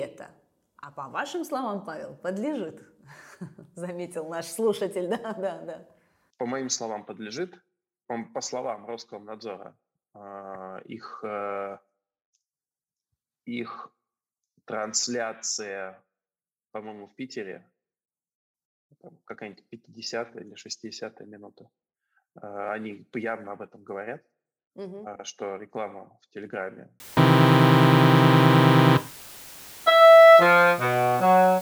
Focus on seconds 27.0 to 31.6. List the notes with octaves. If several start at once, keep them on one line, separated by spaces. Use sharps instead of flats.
C3 D#3 E3
E5
F3
B2
F#3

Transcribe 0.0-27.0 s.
это? А по вашим словам, Павел, подлежит, заметил наш слушатель, да, да, да. По моим словам, подлежит. По словам Роскомнадзора, а, их э, их трансляция, по-моему, в Питере, какая-нибудь 50 или 60 минута, а, они явно об этом говорят, угу. что реклама в Телеграме,